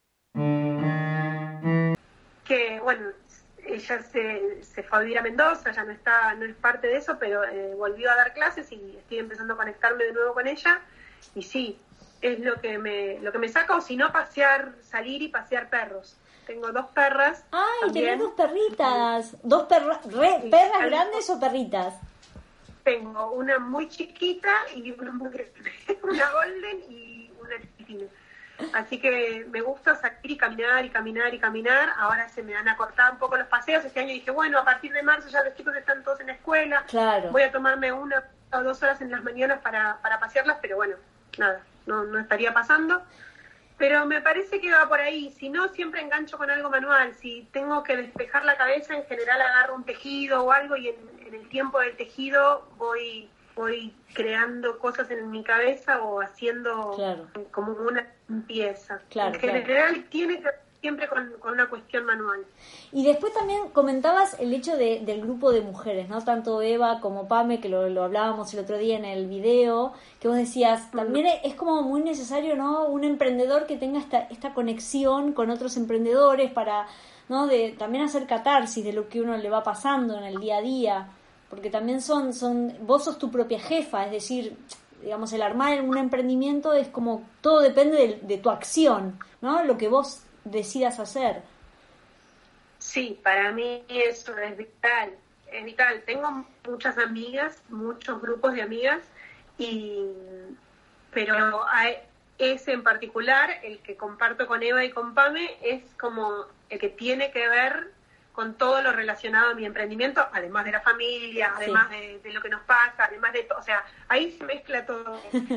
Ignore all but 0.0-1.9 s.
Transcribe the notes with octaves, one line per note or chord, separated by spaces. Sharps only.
D3
D#3
E3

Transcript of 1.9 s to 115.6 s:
Que, bueno, ella se, se fue a vivir a Mendoza, ya no está, no es parte de eso, pero eh, volvió a dar clases y estoy empezando a conectarme de nuevo con ella. Y sí, es lo que me, lo que me saca, o si no, pasear, salir y pasear perros. Tengo dos perras. ¡Ay, tenés dos perritas! ¿Dos perras perras grandes o perritas? Tengo una muy chiquita y una muy una golden y una chiquitina. Así que me gusta salir y caminar y caminar y caminar. Ahora se me han acortado un poco los paseos. Este año dije, bueno, a partir de marzo ya los chicos están todos en la escuela. Claro. Voy a tomarme una o dos horas en las mañanas para, para pasearlas, pero bueno, nada, no, no estaría pasando. Pero me parece que va por ahí. Si no, siempre engancho con algo manual. Si tengo que despejar la cabeza, en general agarro un tejido o algo y en, en el tiempo del tejido voy voy creando cosas en mi cabeza o haciendo como una limpieza. Claro, en general tiene que siempre con, una cuestión manual. Y después también comentabas el hecho de, del grupo de mujeres, ¿no? Tanto Eva como Pame, que lo, lo hablábamos el otro día en el video, que vos decías, también es como muy necesario, ¿no? Un emprendedor que tenga esta, esta conexión con otros emprendedores para, ¿no? De también hacer catarsis de lo que uno le va pasando en el día a día porque también son, son, vos sos tu propia jefa, es decir, digamos, el armar un emprendimiento es como, todo depende de, tu acción, ¿no? Lo que vos decidas hacer. Sí, para mí eso es vital, es vital. Tengo muchas amigas, muchos grupos de amigas, y pero ese en particular, el que comparto con Eva y con Pame, es como el que tiene que ver con todo lo relacionado a mi emprendimiento, además de la familia, además de, lo que nos pasa, además de todo, o sea, ahí se mezcla todo.